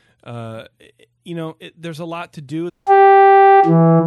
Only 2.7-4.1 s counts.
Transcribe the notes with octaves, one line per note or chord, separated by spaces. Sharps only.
G4
E3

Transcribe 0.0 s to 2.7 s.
Uh, you know, it, there's a lot to do.